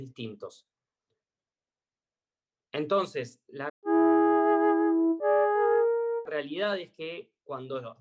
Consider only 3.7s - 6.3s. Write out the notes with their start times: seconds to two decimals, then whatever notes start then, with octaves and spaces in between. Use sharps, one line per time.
3.85 E4 G#4
5.20 G#4 D5
5.54 A#4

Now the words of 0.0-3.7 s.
distintos. Entonces, la